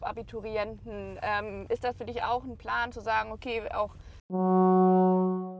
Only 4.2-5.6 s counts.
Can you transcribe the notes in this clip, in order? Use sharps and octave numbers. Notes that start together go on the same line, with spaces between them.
F#3